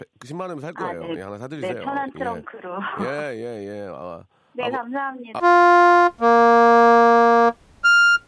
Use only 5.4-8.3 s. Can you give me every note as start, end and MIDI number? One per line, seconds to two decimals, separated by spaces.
5.41 6.07 65
6.21 7.48 58
7.84 8.15 89